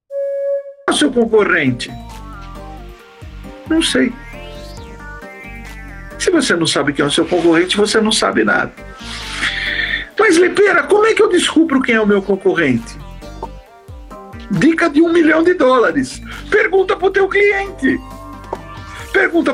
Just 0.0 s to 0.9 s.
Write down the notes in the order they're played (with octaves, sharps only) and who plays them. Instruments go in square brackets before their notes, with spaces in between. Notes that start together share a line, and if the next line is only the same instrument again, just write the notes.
[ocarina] C#5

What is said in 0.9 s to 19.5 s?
o seu concorrente? Não sei. Se você não sabe quem é o seu concorrente, você não sabe nada. Mas, Lepeira, como é que eu descubro quem é o meu concorrente? Dica de um milhão de dólares. Pergunta para o teu cliente. Pergunta